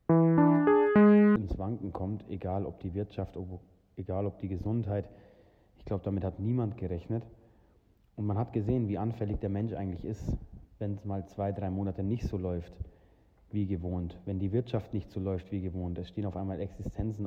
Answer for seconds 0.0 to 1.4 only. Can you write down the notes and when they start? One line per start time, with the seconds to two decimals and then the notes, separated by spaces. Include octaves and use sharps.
0.09 E3
0.38 D4
0.67 G#4
0.96 G#3